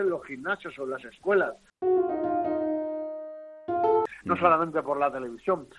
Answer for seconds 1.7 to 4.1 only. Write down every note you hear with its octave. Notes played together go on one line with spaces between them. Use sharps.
F#4
F4
D#4
F4
D#4
F4
A4